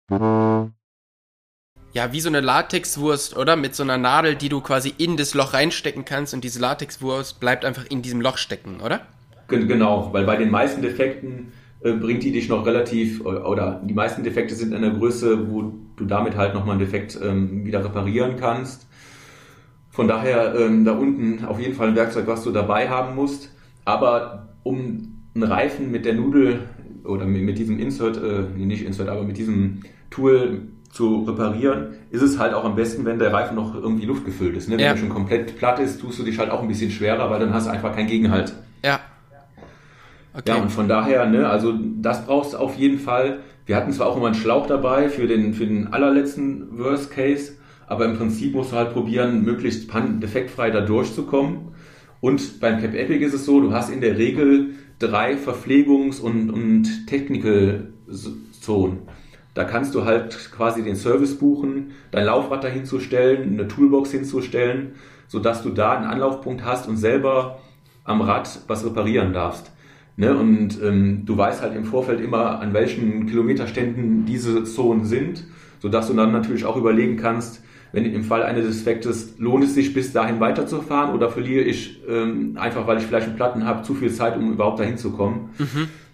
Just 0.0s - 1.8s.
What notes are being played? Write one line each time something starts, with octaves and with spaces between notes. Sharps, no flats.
G2
A2